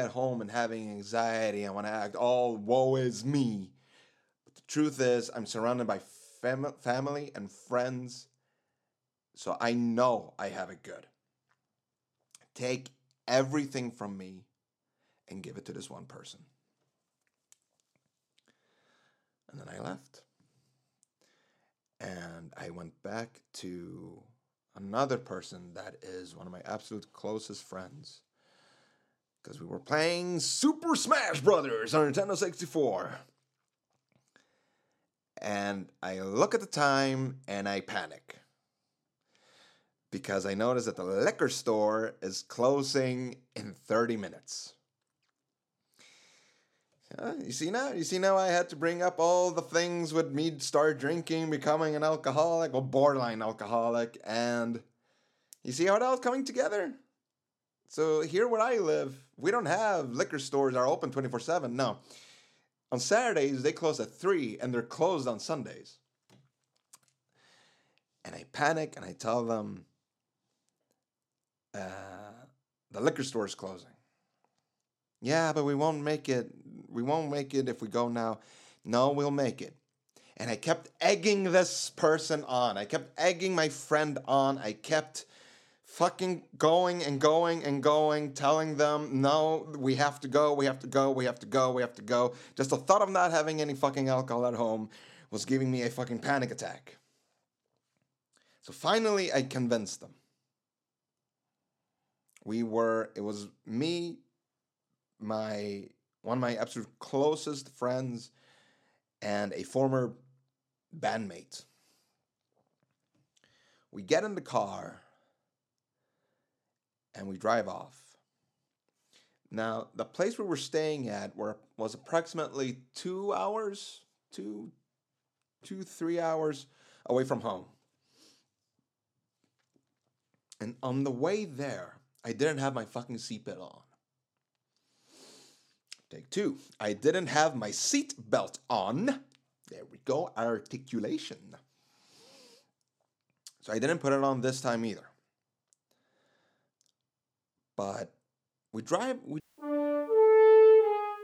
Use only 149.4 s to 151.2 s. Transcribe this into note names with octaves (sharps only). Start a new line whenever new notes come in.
D4
A4
G#4